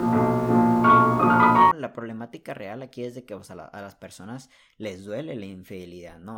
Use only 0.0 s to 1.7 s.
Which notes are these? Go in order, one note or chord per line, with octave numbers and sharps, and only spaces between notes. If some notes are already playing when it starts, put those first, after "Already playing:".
Already playing: B1 A#2 F3
B1
A#2 F3
B1 C#6 F6
A#2 F3 D#6
F6
B5 D#6
A#5 C#6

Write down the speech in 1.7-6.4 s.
La problemática real aquí es de que a, las personas les duele la infidelidad, ¿no?